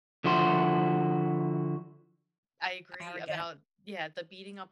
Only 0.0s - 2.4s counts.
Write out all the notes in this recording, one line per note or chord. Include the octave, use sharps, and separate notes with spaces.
D3 F3 E4 F#4 C6